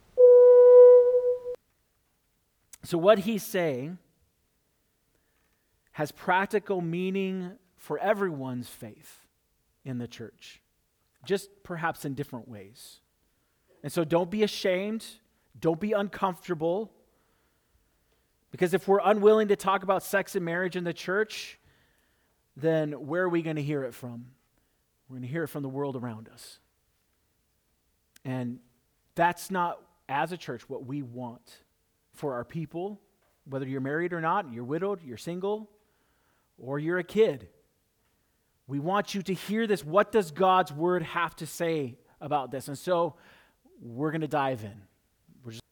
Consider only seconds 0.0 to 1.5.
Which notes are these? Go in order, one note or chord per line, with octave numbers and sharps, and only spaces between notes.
B4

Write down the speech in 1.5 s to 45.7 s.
So, what he's saying has practical meaning for everyone's faith in the church, just perhaps in different ways. And so don't be ashamed, don't be uncomfortable, because if we're unwilling to talk about sex and marriage in the church, then where are we going to hear it from? We're going to hear it from the world around us. And that's not, as a church, what we want for our people, whether you're married or not, you're widowed, you're single, or you're a kid. We want you to hear this. What does God's word have to say about this? And so we're going to dive in.